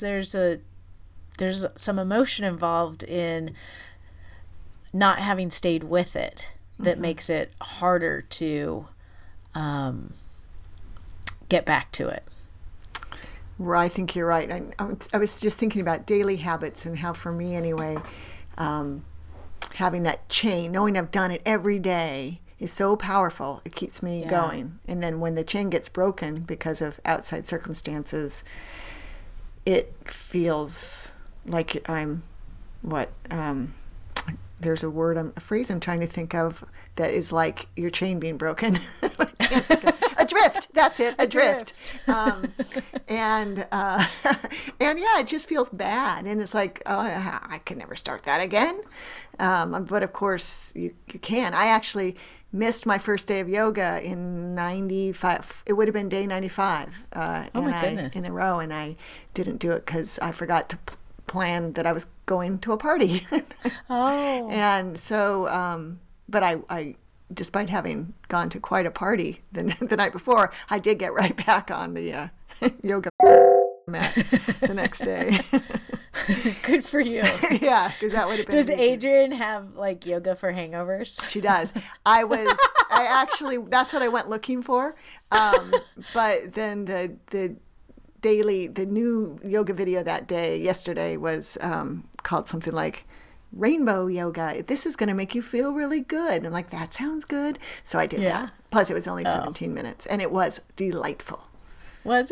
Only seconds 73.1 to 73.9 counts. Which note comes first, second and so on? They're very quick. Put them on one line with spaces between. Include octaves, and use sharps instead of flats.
F#5 G4 F5 B4 C5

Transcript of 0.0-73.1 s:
there's a, there's some emotion involved in not having stayed with it that makes it harder to um, get back to it. I think you're right. I, I was- I was just thinking about daily habits and how, for me anyway, um, having that chain, knowing I've done it every day, is so powerful. It keeps me Yeah. going. And then when the chain gets broken because of outside circumstances, it feels like I'm what um, there's a word I'm a phrase I'm trying to think of that is like your chain being broken. That's it. Adrift. um, and uh, and yeah, it just feels bad, and it's like oh, I can never start that again. Um, but of course, you you can. I actually missed my first day of yoga in 95 it would have been day 95 uh, Oh my and I- goodness. in a row and i didn't do it because i forgot to p- plan that i was going to a party Oh. and so um, but I, I despite having gone to quite a party the, the night before i did get right back on the uh, yoga